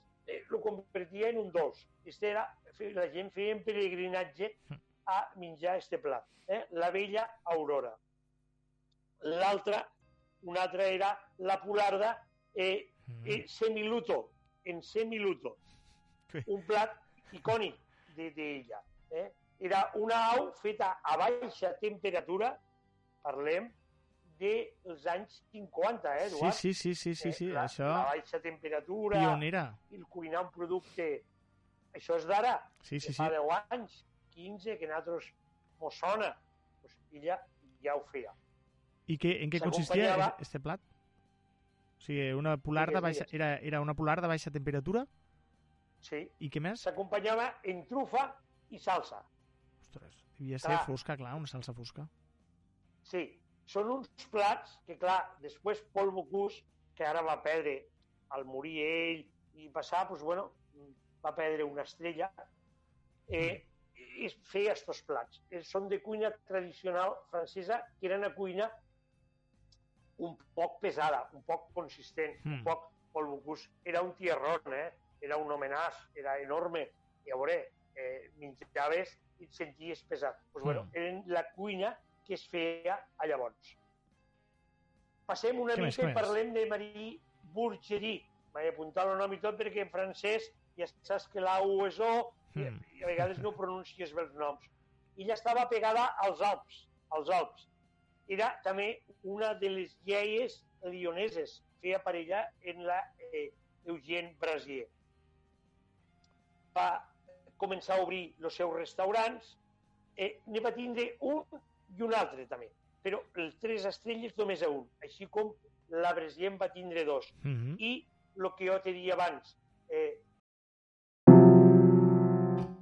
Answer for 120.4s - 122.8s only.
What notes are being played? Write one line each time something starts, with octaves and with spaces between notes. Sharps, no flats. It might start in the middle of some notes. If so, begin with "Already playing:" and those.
C3 F3 F#3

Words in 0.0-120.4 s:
eh, lo convertia en un dolç. Este era, la gent feia en peregrinatge a menjar este plat. Eh? La vella aurora. L'altra, una altra era la pularda eh, Mhm. eh, semiluto, en semiluto. Un plat icònic de- d'ella. Eh? Era una au feta a baixa temperatura, parlem dels anys 50, eh, Sí, Eduard? sí, sí, sí, sí, sí, Eh, la, això... La baixa temperatura, Pionera. i el cuinar un producte... Això és d'ara, Sí, sí, sí. fa 10 anys, 15, que nosaltres mos sona. Pues ella ja ho feia. I què, en què consistia este plat? O sigui, una polar de baixa, era, era una polar de baixa temperatura? Sí. I què més? S'acompanyava en trufa i salsa. Ostres, devia ser Clar. fosca, clar, una salsa fosca. Sí, són uns plats que, clar, després Paul Bocuse, que ara va perdre al morir ell i passar, doncs, bueno, va perdre una estrella, eh, i feia estos plats. Eh, Són de cuina tradicional francesa, que era una cuina un poc pesada, un poc consistent, Mm. un poc... Paul Bocuse era un tierrón, eh? Era un homenàs, era enorme. I a veure, eh, menjaves i et senties pesat. Pues, bueno, Mm. eren la cuina que es feia a llavors. Passem una Què més, mica què i més? parlem de Marie Bourgerie. Vaig apuntar el nom i tot perquè en francès ja saps que la U és O i, Mm. i a vegades no pronuncies bé els noms. Ella estava pegada als Alps, als Alps. Era també una de les lleies lioneses. Feia parella en la eh, Eugène Brasier. Va començar a obrir els seus restaurants. Eh, ne va tindre un i un altre també. Però els tres estrelles només a un. Així com la Brasier en va tindre dos Mhm. i el que jo te dia abans, eh,